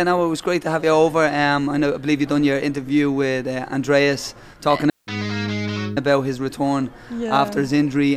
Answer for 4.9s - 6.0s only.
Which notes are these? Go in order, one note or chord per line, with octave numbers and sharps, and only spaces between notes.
G#2 B3
G#3
A#3
G#3
G#3
F#3